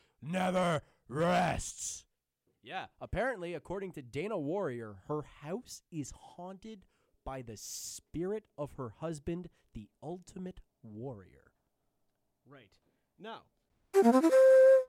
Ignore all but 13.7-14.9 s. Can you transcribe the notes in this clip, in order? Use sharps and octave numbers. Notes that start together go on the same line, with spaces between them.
G4
A#3
C4
E4
C5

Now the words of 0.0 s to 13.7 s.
never rests. Yeah, apparently, according to Dana Warrior, her house is haunted by the spirit of her husband, the ultimate warrior. Right. Now,